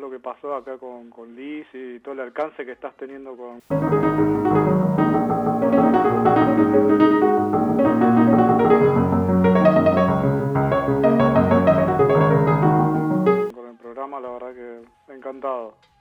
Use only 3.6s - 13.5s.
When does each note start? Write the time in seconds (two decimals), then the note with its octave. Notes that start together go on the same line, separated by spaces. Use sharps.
3.70 G#1 C#4
3.82 D#4
3.87 G#1
3.92 G#4
4.02 G#1 D#4
4.18 G#2
4.35 G#2
4.45 F#4
4.50 G#1 G#4
4.66 F#3
4.82 G#1
4.98 A#1 D#4
5.14 A#1
5.30 A#1
5.46 A#1
5.62 A#3 C#4
5.73 C#4
5.78 A#1
5.83 D#4
5.93 A#3 F#4
6.04 G#4
6.10 A#2
6.15 G#4
6.25 A#1 F#4
6.36 D#4
6.41 A#1
6.47 C#4
6.57 G#2 D#4
6.73 G#3 C#4
6.89 G#3 D#4
7.00 D#4
7.05 G#3
7.11 D#4
7.21 G#3 F#4
7.37 G#2
7.53 A#1
7.69 A#1
7.79 C#4
7.85 A#2 D#4
8.01 A#2 F#4
8.16 A#2 D#4
8.27 C#4
8.33 A#1
8.38 F#4
8.49 A#1 F#4
8.59 A#4
8.65 A#1
8.70 G#4
8.81 F#1
8.96 F#2
9.12 F#2
9.28 F#3
9.44 F#3 A#4
9.55 C#5
9.60 D#3
9.65 D#5
9.76 F#2 D#5
9.86 D#5
9.92 F#3 C#5
10.08 C#2
10.23 C#3
10.40 C#3
10.55 C#2
10.71 C#2 C#5
10.88 C#3
11.04 A#3 D#5
11.19 C#2 C#5
11.35 F#2 D#5
11.51 F#2 C#5
11.67 G#1 D#5
11.78 C#5
11.83 G#1
11.88 F#4
11.99 C#3 G#4
12.09 C#5
12.15 G#1
12.21 C#5
12.30 C#3 A#4
12.47 G#1 G#4
12.62 D#3 F#4
12.78 D#3
12.94 D#3
13.10 F#3
13.26 G#4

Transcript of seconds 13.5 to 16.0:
con el programa. La verdad que encantado.